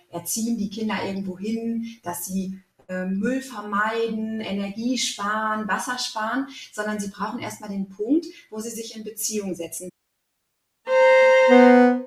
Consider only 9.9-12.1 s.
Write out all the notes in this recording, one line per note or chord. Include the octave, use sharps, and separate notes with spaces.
C5 A#5
B3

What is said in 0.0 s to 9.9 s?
erziehen die Kinder irgendwo hin, dass sie Müll vermeiden, Energie sparen, Wasser sparen, sondern sie brauchen erstmal den Punkt, wo sie sich in Beziehung setzen.